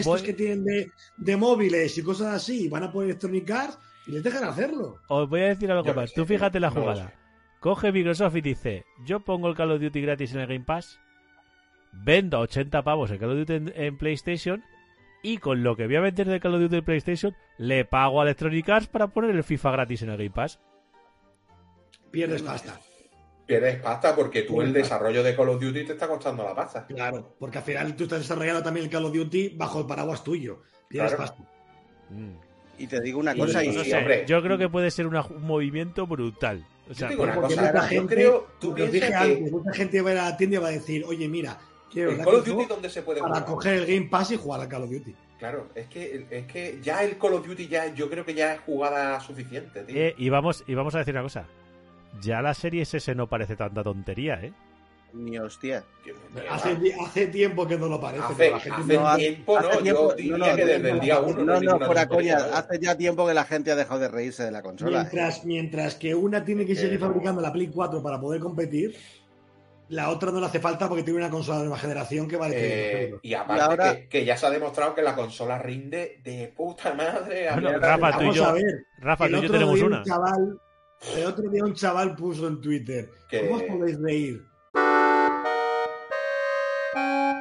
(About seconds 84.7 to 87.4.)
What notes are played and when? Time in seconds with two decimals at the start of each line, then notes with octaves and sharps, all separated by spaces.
84.75 D4 F#4 G4 A4 B4
85.44 A#4 D#5 F#5
86.11 C5 C#5 D#5
86.95 C#4 G5 G#5